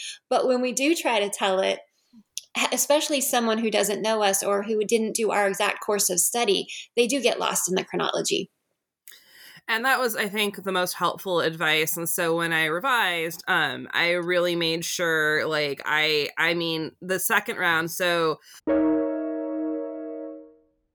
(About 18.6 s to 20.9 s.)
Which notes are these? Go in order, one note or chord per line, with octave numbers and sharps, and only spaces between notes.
D#4 A#4 C#5 E5